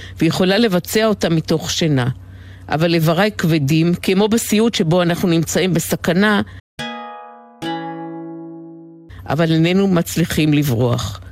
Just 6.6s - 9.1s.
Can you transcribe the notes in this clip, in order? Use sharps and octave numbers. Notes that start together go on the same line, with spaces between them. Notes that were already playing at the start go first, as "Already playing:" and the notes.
A#3 B4 D#5 G#5
E3 C#4 B5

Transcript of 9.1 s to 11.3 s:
אבל איננו מצליחים לברוח.